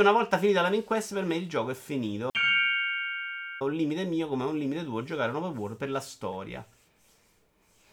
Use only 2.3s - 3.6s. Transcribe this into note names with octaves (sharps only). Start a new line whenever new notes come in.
F6 G6 C#7 D7 F7 G7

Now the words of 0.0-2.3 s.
una volta finita la main quest, per me il gioco è finito.